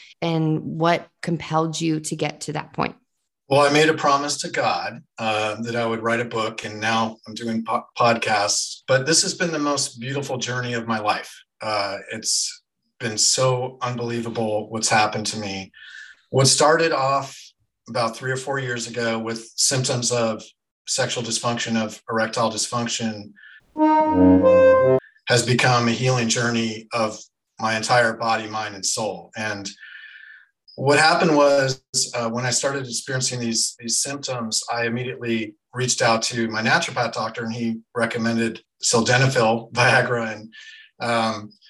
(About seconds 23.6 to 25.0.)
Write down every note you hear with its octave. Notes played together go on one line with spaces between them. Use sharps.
D#4
F#2
C5
C3